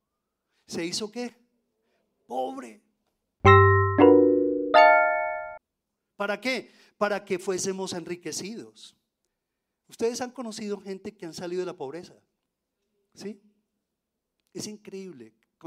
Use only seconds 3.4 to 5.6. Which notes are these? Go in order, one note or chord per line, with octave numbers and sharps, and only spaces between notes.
G2 G4 C6 E6 A#6
D4 F4 F#4 A#4 B4
D#5 F5 A5 F6 A6 C#7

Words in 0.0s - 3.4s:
se hizo qué? Pobre.